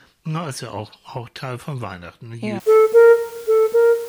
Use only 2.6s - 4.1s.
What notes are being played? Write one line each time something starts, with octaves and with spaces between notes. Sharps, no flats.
A4
A#4
A4
A#4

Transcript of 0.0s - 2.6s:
Na, ist ja auch, auch Teil von Weihnachten. Ja.